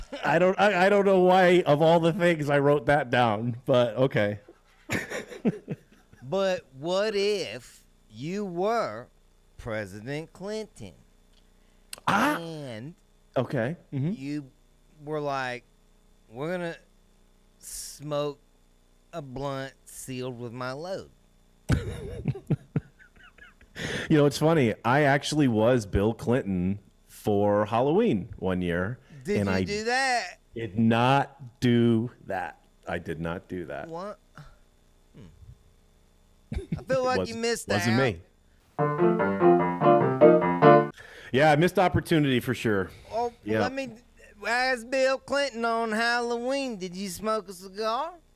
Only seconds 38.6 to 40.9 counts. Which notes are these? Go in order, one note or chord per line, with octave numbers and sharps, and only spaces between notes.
D3
F3 A3
G2
F3 C4 F4
F2
D3 A3 D4 F4
C3
F3 A#3 D#4
F2
D3 A3 D4 F4